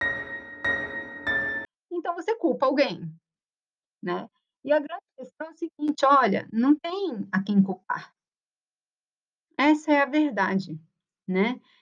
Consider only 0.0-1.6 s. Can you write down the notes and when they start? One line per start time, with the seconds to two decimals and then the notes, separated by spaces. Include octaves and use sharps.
0.01 A#6
0.65 A#6
1.27 A6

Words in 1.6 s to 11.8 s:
então você culpa alguém, né? E a grande questão é o seguinte, olha, não tem a quem culpar. Essa é a verdade, né?